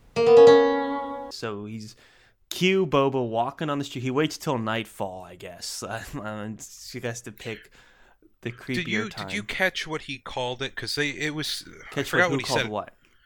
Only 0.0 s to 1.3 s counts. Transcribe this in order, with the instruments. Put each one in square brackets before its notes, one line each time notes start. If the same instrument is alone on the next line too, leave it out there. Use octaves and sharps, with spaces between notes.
[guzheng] A#3
B3
C#4
C#4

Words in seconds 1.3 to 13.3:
So he's cue Boba walking on the street. He waits till nightfall, I guess. he has to pick the creepier Did you time. did you catch what he called it? Because they it was I catch forgot what, what he said. what?